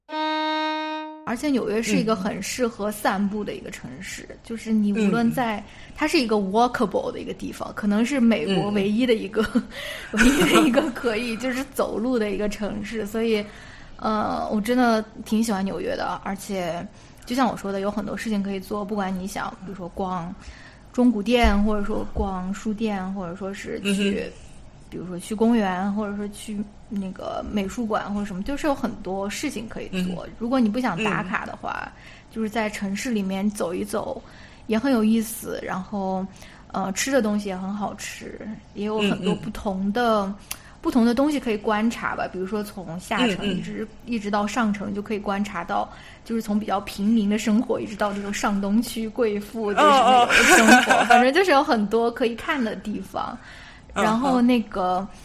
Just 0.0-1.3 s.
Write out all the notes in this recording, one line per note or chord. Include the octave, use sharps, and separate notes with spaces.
D#4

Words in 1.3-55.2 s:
而且纽约是一个很适合散步的一个城市，就是你无论在 它是一个 walkable 的一个地方，可能是美国唯一的一个 唯一的一个可以就是走路的一个城市。所以，呃，我真的挺喜欢纽约的。而且，就像我说的，有很多事情可以做，不管你想，比如说逛。中古店，或者说逛书店，或者说是去，比如说去公园，或者说去那个美术馆或者什么，就是有很多事情可以做。如果你不想打卡的话，就是在城市里面走一走，也很有意思。然后，呃，吃的东西也很好吃，也有很多不同的。不同的东西可以观察吧，比如说从下城一直一直到上城，就可以观察到，就是从比较平民的生活，一直到这种上东区贵妇就是那种生活， 反正就是有很多可以看的地方。然后那个